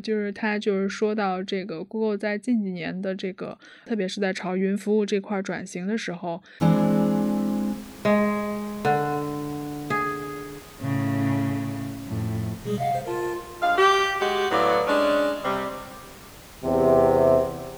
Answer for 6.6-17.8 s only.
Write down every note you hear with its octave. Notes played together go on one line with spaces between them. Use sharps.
E3 G#3 C4 D4
G#3
D3
G#4
A2 C#3
F2 A2
B2 G3 G#3 G#4
C3 D#5 F5 F#5
C3 C5
F4 A#4 A5
G2 G#3 F5
G4
G#3 F#4 G4
A2 F#3 B3 D5 F5
G#3 C#4 D4
C3 G3
E2 C3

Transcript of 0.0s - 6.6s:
就是他就是说到这个 Google 在近几年的这个，特别是在朝云服务这块转型的时候，